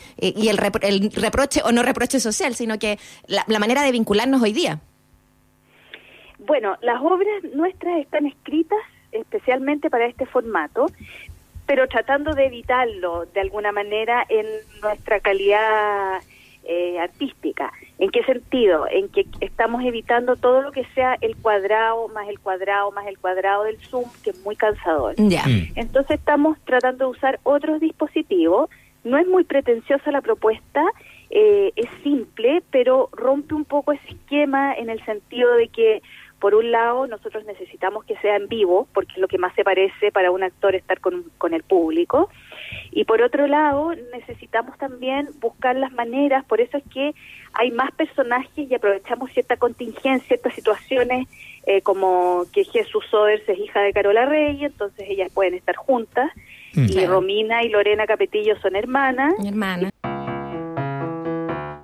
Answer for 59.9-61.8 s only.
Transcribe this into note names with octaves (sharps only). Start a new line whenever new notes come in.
C#2
C#2
E3
C#3
E3
E3
D2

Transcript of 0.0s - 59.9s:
eh, y el, repro el, reproche o no reproche social, sino que la, la, manera de vincularnos hoy día. Bueno, las obras nuestras están escritas especialmente para este formato, pero tratando de evitarlo de alguna manera en nuestra calidad eh, artística. ¿En qué sentido? En que estamos evitando todo lo que sea el cuadrado, más el cuadrado, más el cuadrado del Zoom, que es muy cansador. Ya. Mm. Entonces estamos tratando de usar otros dispositivos. No es muy pretenciosa la propuesta, eh, es simple, pero rompe un poco ese esquema en el sentido de que, por un lado, nosotros necesitamos que sea en vivo, porque es lo que más se parece para un actor estar con, con el público. Y por otro lado, necesitamos también buscar las maneras, por eso es que hay más personajes y aprovechamos cierta contingencia, ciertas situaciones, eh, como que Jesús Soders es hija de Carola Rey, entonces ellas pueden estar juntas, Mm. y Claro. Romina y Lorena Capetillo son hermanas, Hermanas.